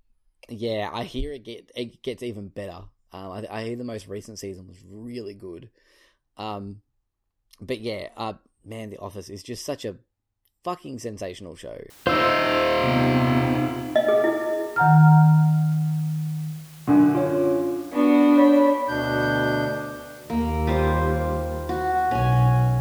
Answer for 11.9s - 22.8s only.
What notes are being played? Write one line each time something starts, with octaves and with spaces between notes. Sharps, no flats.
D#4 F4 C5 E6
C3 B3
D#5
G#4
E4
D#3 F#5 A#5 F6
F#2 D3
F4 C#5
B3 D4 F#4
C#5 B5
D2 B2 D4 G6
D#2 A#3
G3 F4 C5
F#4
B1 C#4 G#5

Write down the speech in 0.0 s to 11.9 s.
Yeah, I hear it get it gets even better. Um, I, I hear the most recent season was really good. Um, but yeah, uh, man, The Office is just such a fucking sensational show.